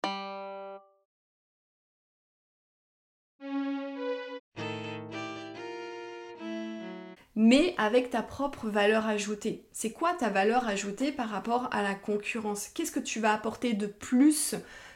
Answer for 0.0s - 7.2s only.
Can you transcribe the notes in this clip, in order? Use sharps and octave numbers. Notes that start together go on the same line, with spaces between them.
G3
C#4
B4
A2 D#3 A4
E4 G4 D5
F4 A#4
A3 E4
F#3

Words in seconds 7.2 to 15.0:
mais avec ta propre valeur ajoutée. C'est quoi ta valeur ajoutée par rapport à la concurrence? Qu'est-ce que tu vas apporter de plus